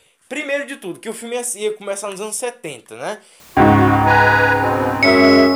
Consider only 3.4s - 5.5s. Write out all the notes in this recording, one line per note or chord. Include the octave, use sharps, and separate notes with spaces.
C#2 G#2 F#4
B4 G#5 A#5
B2 C4
F#2 G#3 C#4 E5 C#7